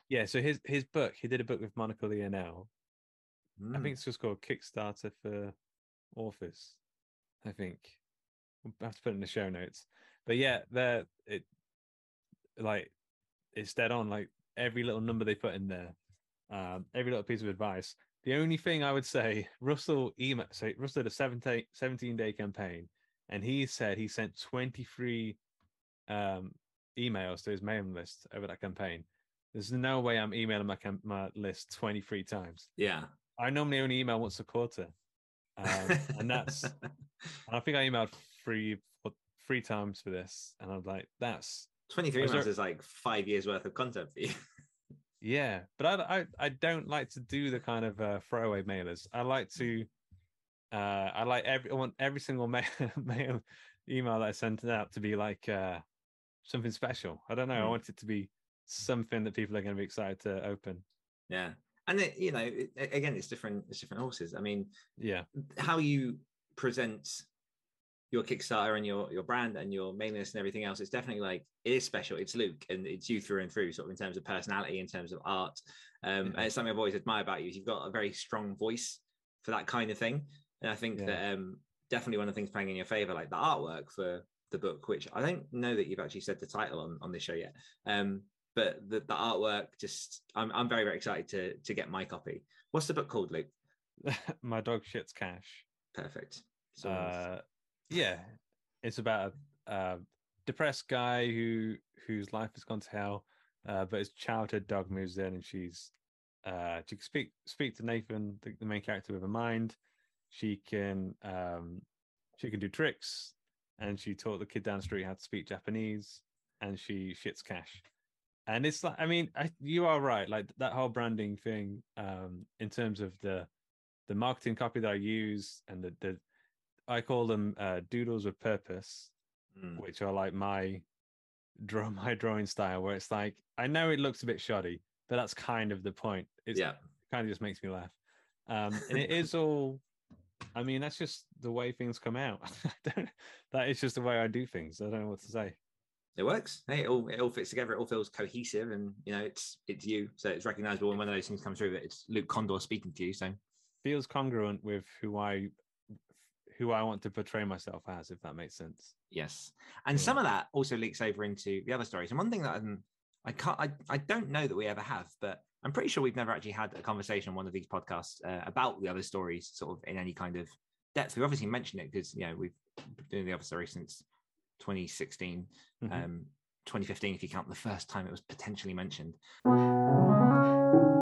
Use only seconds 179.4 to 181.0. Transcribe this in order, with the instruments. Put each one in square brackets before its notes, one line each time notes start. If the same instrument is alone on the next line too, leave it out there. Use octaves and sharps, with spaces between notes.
[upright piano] B2 [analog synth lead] B3
[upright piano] C#3
[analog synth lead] F#3
G#3
B3
C#4
[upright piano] D#3